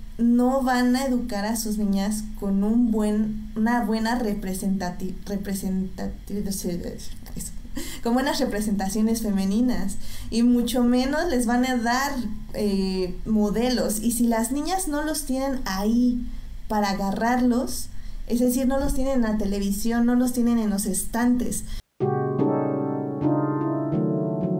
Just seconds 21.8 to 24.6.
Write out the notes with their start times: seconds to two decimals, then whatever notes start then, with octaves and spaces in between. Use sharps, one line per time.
22.00 A#2 C#3 G#3 F#4 G4
22.39 G3 G#3 C#4 D#4 G4 A4
23.21 C#3 D4 D#4 F4
23.61 E4
23.92 D#3 F#3 A3
24.41 F3 F#3